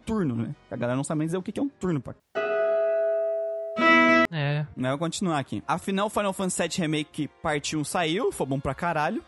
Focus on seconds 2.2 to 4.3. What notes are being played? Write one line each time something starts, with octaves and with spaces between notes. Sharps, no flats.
G#4 E5 F#5
B3 E4